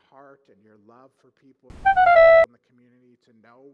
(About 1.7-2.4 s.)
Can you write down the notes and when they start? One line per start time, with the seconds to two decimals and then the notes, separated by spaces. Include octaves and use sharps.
1.86 G5
1.96 F#5
2.06 F5
2.16 E5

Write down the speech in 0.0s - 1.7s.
heart and your love for people